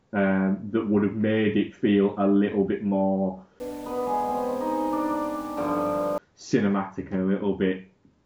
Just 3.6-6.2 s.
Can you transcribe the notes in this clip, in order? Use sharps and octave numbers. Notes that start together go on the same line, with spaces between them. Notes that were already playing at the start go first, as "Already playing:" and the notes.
Already playing: B2 D4 D5
B3 B4
G#3 G#4
C4 C5
D#4 D#5
D4 D5
G2 D3 F3